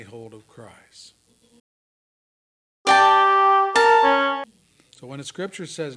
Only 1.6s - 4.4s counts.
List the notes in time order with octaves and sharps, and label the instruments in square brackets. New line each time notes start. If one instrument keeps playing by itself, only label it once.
[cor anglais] G4 [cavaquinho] D5 G5 A5
[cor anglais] A#4 [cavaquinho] A5
[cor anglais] C#4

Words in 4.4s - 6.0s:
So when the scripture says